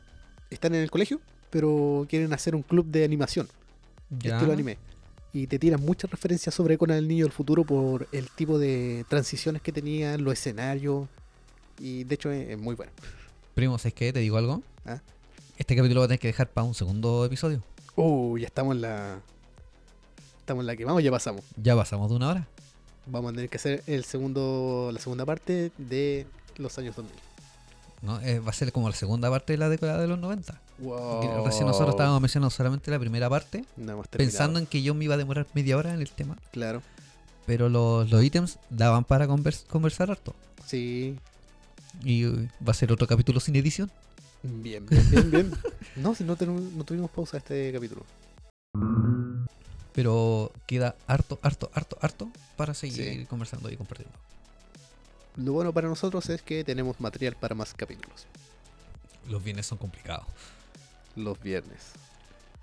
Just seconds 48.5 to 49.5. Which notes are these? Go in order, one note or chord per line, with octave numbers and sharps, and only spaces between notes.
G#2
A2
A#2
G#2
B2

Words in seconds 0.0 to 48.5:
están en el colegio, pero quieren hacer un club de animación, Ya. estilo anime. Y te tiran muchas referencias sobre Conan el Niño del Futuro por el tipo de transiciones que tenían, los escenarios. Y de hecho es, es muy bueno. Primo, ¿sabes qué? ¿Te digo algo? ¿Ah? Este capítulo va a tener que dejar para un segundo episodio. Uh, ya estamos en la. Estamos en la que vamos, ya pasamos. Ya pasamos de una hora. Vamos a tener que hacer el segundo, la segunda parte de los años 2000. ¿No? Eh, va a ser como la segunda parte de la década de los 90. Wow. Recién nosotros estábamos mencionando solamente la primera parte, No pensando en que yo me iba a demorar media hora en el tema. Claro. Pero los, los ítems daban para convers- conversar harto. Sí. Y uh, va a ser otro capítulo sin edición. Bien, bien, bien, bien. No, si no, tuvimos pausa este capítulo.